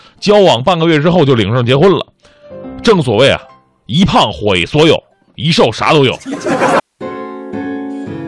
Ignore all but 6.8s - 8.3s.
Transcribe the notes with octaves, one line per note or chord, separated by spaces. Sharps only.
A3 C#4 F#4 A4 C5
A3 C#4 F#4 A4 C5
C#3 E3 A3